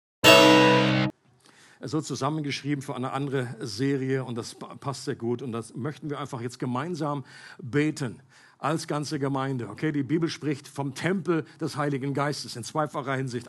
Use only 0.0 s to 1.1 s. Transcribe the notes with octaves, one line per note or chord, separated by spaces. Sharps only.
C2 D#4 A4 B4 C#5 E5